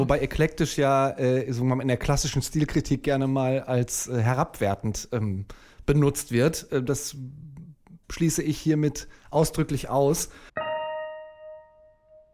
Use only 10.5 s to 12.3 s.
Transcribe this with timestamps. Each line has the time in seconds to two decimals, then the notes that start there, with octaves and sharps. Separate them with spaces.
10.57 D#5 A#5